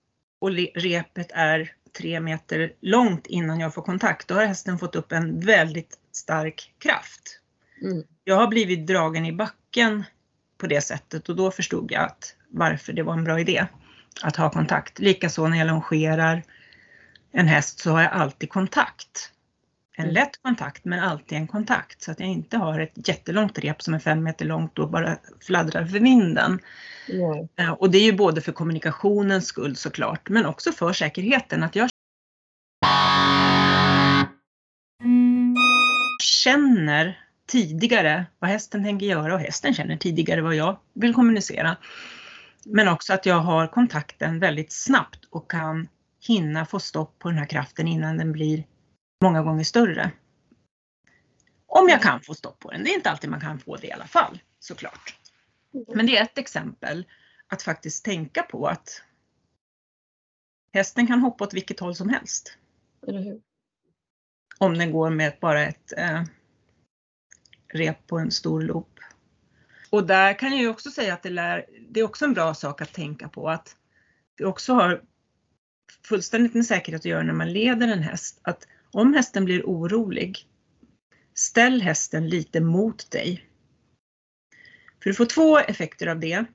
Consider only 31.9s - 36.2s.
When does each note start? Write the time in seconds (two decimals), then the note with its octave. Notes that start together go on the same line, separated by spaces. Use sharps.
32.83 F#2 C#3
35.01 B3
35.56 D#6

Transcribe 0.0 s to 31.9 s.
och repet är tre meter långt innan jag får kontakt, då har hästen fått upp en väldigt stark kraft. Mm. Jag har blivit dragen i backen på det sättet och då förstod jag att varför det var en bra idé att ha kontakt. Likaså när jag longerar en häst så har jag alltid kontakt. En mm. lätt kontakt men alltid en kontakt så att jag inte har ett jättelångt rep som är fem meter långt och bara fladdrar för vinden. Mm. Och det är ju både för kommunikationens skull såklart men också för säkerheten att jag